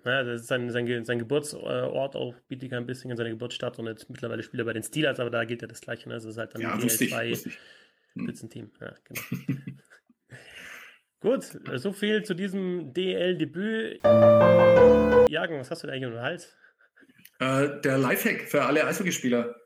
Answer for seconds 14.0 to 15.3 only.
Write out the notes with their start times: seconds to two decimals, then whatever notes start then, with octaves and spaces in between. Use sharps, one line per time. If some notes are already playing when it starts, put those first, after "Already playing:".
14.04 A2 D5
14.22 D5
14.40 F3 C5
14.59 C5
14.76 D2 B4
15.12 B4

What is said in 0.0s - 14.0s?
Ja, das ist sein, sein, sein Geburtsort auch Bietigheim, ein bisschen in seiner Geburtsstadt und jetzt mittlerweile spielt er bei den Steelers, aber da gilt ja das Gleiche. Ne? Das ist halt dann ja, DL2 lustig. Hm. Spitzenteam. Ja, genau. Gut, so viel zu diesem DL-Debüt.